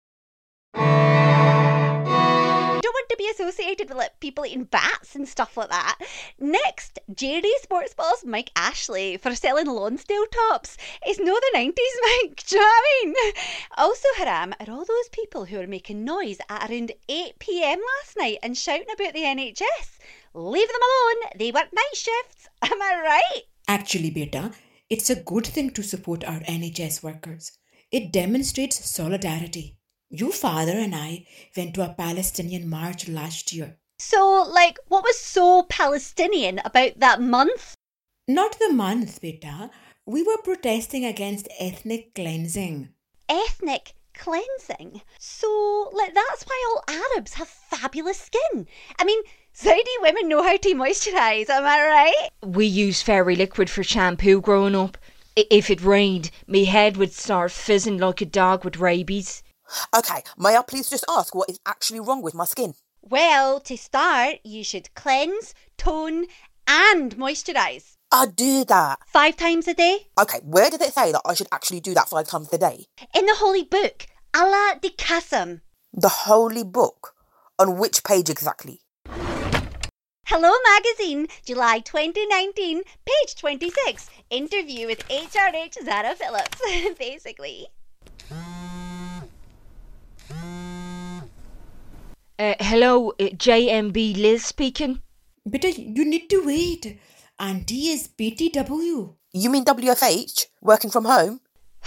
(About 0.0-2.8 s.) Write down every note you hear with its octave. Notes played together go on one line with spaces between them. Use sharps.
D3 E3 A3
E3 B3 F#4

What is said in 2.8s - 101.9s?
don't want to be associated with like, people eating bats and stuff like that. Next, JD Sports Balls Mike Ashley for selling Lonsdale tops. It's no the 90s, Mike. Do you know what I mean? Also, haram are all those people who are making noise at around 8 pm last night and shouting about the NHS. Leave them alone. They work night shifts. Am I right? Actually, beta, it's a good thing to support our NHS workers. It demonstrates solidarity. Your father and I went to a Palestinian march last year. So, like, what was so Palestinian about that month? Not the month, beta. We were protesting against ethnic cleansing. Ethnic cleansing? So, like, that's why all Arabs have fabulous skin. I mean, Saudi women know how to moisturise, am I right? We used fairy liquid for shampoo growing up. If it rained, me head would start fizzing like a dog with rabies. Okay, may I please just ask what is actually wrong with my skin? Well, to start, you should cleanse, tone, and moisturise. I do that. Five times a day? Okay, where did it say that I should actually do that five times a day? In the holy book, Allah the Qasam. The holy book? On which page exactly? Hello Magazine, July 2019, page 26. Interview with HRH Zara Phillips, basically. Uh, hello, uh, JMB Liz speaking. Beta, you need to wait. Auntie is PTW. You mean WFH? Working from home?